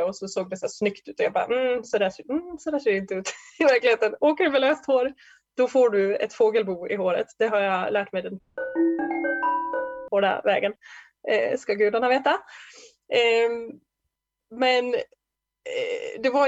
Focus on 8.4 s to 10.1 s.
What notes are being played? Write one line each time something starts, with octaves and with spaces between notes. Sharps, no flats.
C5
E4
D4
G5
C#5
B5
C5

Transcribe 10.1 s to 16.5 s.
hårda vägen. Eh, ska gudarna veta. Eh, men eh, det var